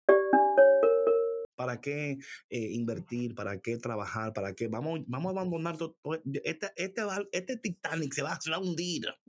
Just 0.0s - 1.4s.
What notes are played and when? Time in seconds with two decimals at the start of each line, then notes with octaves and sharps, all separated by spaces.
0.09 G4 D5
0.33 D4
0.58 C#5
0.83 A#4
1.07 A#4